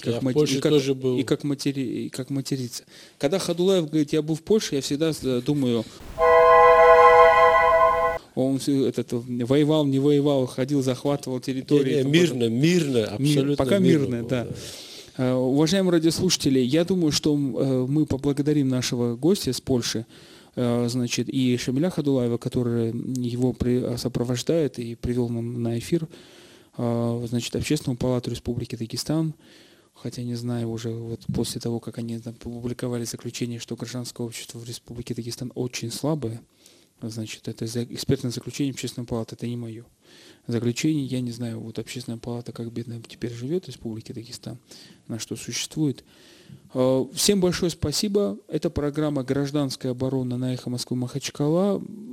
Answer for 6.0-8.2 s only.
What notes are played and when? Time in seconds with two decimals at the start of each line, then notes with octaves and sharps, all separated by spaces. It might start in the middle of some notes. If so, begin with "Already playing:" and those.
6.19 B4 E5 G#5 C6